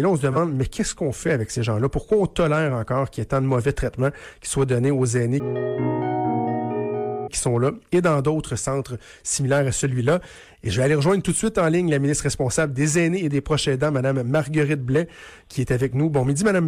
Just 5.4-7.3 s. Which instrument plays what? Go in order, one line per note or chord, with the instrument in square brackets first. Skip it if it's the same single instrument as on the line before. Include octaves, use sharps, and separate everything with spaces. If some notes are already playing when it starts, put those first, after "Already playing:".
Already playing: [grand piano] B2 [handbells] G#4
[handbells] D#5
[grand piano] C#3
[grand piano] B2 [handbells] D#4
[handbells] F#5
[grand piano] A#2 [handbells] D#4
[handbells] D#5
G#4
F#5